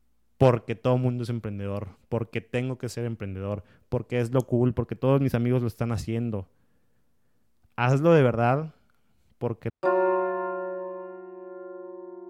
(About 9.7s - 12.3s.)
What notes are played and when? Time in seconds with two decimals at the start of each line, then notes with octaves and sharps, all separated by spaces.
9.83 F#3 F4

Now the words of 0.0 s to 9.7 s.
porque todo el mundo es emprendedor, porque tengo que ser emprendedor, porque es lo cool, porque todos mis amigos lo están haciendo. Hazlo de verdad porque